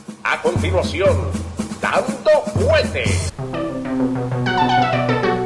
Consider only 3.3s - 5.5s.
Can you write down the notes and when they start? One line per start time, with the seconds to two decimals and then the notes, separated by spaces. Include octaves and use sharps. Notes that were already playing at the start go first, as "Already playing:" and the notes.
3.38 C3
3.53 E3 D5
3.70 C3
3.85 C3
4.00 B2
4.15 B2
4.32 B2
4.46 F#3 F#5
4.57 A5
4.62 B2
4.69 F#5
4.78 B2 E5
4.93 B2 D5
5.08 B2 A4
5.23 F#3 F#4